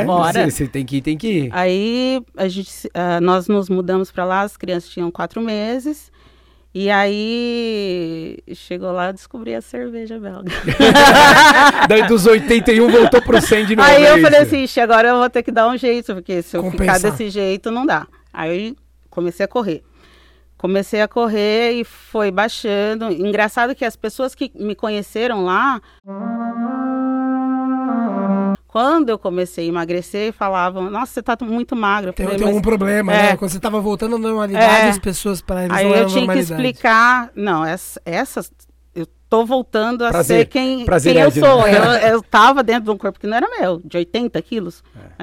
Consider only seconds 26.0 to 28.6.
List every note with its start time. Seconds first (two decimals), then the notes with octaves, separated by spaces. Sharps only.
26.06 G3
26.22 A#3
26.37 A#3
26.52 A#3
26.67 C4
27.88 A#3
28.09 G3
28.28 G3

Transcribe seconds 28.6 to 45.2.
quando eu comecei a emagrecer, falavam, nossa, você tá muito magra. Eu Tem, falei, tem "Mas algum problema, É. né? Quando você tava voltando à normalidade, É. as pessoas para eles Aí não eu tinha que explicar, não, essa, essas, eu tô voltando a Prazer. ser quem, Prazer, quem eu Edna. sou. Eu, eu tava dentro de um corpo que não era meu, de 80 quilos, É.